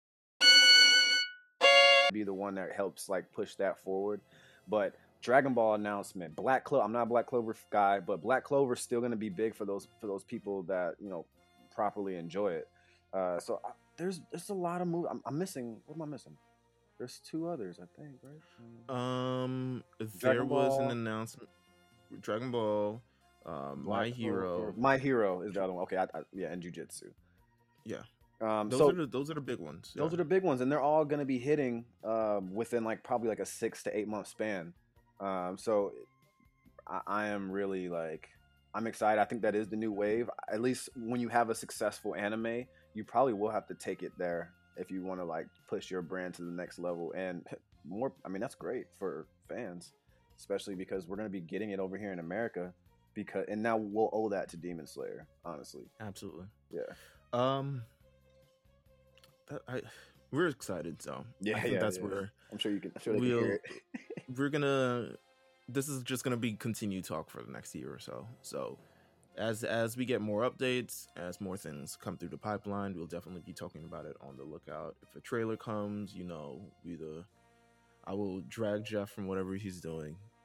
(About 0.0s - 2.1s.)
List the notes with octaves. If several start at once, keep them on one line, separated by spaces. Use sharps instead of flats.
F#6 C#7
C#5 F5